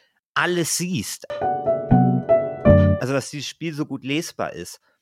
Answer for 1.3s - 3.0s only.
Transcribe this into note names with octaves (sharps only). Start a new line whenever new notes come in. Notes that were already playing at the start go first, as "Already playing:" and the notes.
Already playing: D5
F#5
E5
C3 F#3 B3 F#5
E5
F#2 D3 A3 D5